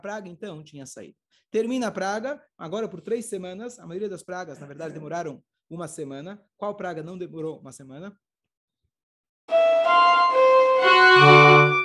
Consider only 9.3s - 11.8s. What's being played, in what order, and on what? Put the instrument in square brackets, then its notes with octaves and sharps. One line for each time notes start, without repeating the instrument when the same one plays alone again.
[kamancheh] E5
F5 C6
C5
[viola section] F#4 F#5 [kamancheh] C6
[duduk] D3 [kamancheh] D6